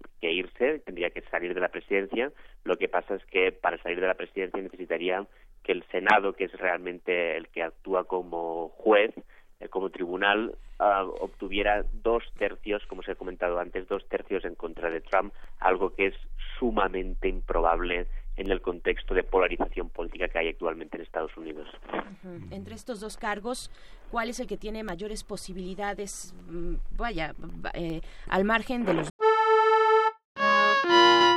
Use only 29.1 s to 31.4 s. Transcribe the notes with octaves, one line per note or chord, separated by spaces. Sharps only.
A4
G#3 C#5
A#2 F4 B5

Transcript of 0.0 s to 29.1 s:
que irse, tendría que salir de la presidencia. Lo que pasa es que para salir de la presidencia necesitaría que el Senado, que es realmente el que actúa como juez, como tribunal, ah, obtuviera dos tercios, como se ha comentado antes, dos tercios en contra de Trump, algo que es sumamente improbable en el contexto de polarización política que hay actualmente en Estados Unidos. Entre estos dos cargos, ¿cuál es el que tiene mayores posibilidades, mm, vaya, va- eh, al margen de los